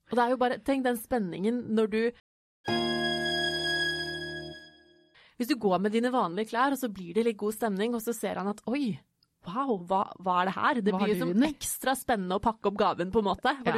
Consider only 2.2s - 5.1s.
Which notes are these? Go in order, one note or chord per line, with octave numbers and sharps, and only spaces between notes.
D#2 F4 G#5 G#6